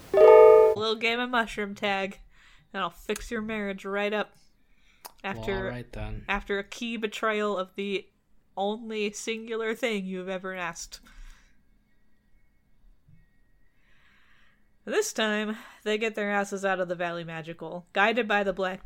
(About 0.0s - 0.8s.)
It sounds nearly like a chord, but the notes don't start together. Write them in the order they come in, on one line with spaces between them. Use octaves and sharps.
G4 D#5 A4 B4 A5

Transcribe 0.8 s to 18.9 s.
little game of mushroom tag, and I'll fix your marriage right up. Well, After all right then. after a key betrayal of the only singular thing you have ever asked. This time, they get their asses out of the Valley Magical, guided by the Black